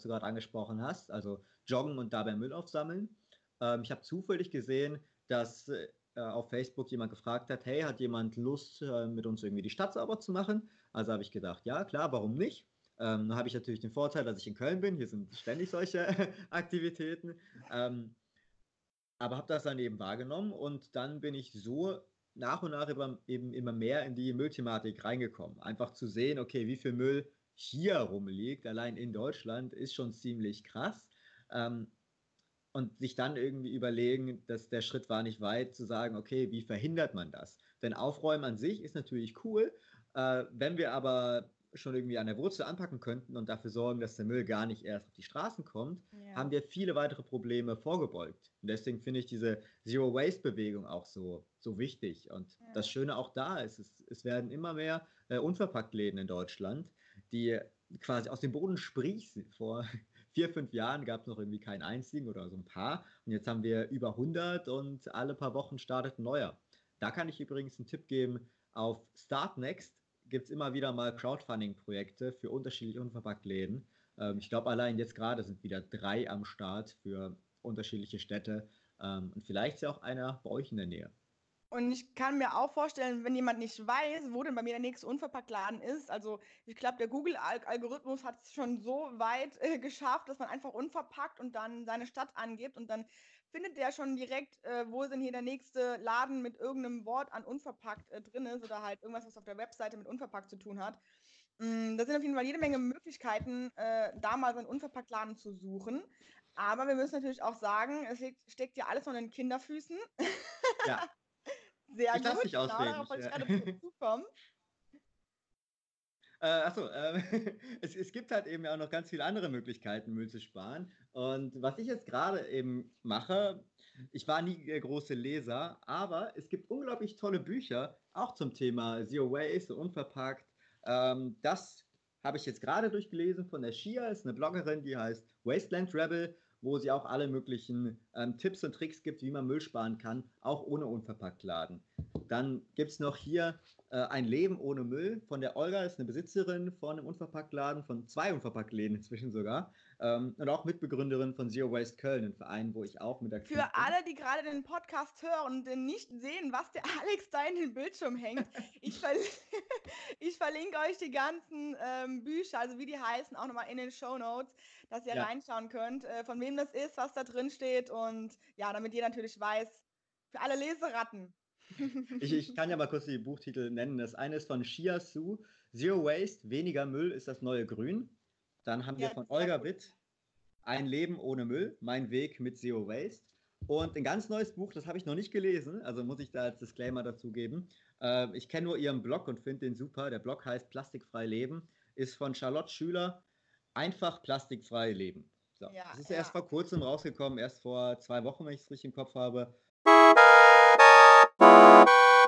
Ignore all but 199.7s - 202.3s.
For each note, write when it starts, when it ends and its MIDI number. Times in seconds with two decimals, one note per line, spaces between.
199.87 200.11 64
199.87 200.11 68
199.87 200.11 76
199.87 200.11 85
200.16 200.74 70
200.16 200.74 71
200.16 200.74 75
200.16 200.74 77
200.16 200.74 80
200.79 201.23 70
200.79 201.23 73
200.79 201.23 75
200.79 201.23 80
200.79 201.23 81
200.79 201.23 87
201.41 201.82 56
201.41 201.82 59
201.41 201.82 64
201.41 201.82 65
201.41 201.82 73
201.86 202.24 71
201.86 202.24 79
201.86 202.24 85